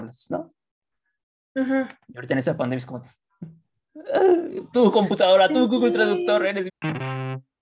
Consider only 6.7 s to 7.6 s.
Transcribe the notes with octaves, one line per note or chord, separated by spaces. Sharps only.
D#3
G#2
B2
C3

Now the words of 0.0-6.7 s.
hablas, ¿no? Y ahorita en esta pandemia es como, ah, tu computadora, tu Google Traductor, eres